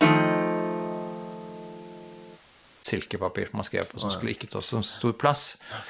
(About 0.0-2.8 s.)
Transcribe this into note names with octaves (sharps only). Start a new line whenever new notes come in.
D#3 F3 A3 D#4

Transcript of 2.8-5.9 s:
silkepapir som man skrev på, som skulle ikke ta så stor plass.